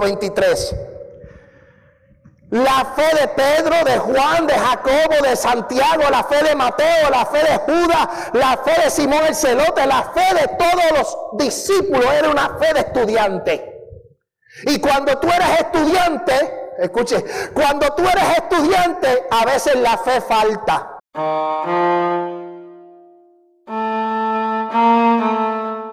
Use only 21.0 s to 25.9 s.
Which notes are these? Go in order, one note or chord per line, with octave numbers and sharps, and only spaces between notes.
D#3
F3
A3
A#3
A3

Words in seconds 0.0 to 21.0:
23. La fe de Pedro, de Juan, de Jacobo, de Santiago, la fe de Mateo, la fe de Judas, la fe de Simón el Celote, la fe de todos los discípulos era una fe de estudiante. Y cuando tú eres estudiante, Escuche, cuando tú eres estudiante, a veces la fe falta,